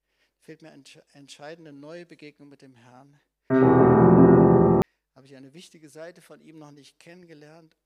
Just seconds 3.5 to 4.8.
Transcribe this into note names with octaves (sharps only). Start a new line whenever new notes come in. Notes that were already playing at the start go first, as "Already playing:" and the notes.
Already playing: C3
E1
D2
F3
C3
E1
D2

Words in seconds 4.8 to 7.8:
Habe ich eine wichtige Seite von ihm noch nicht kennengelernt?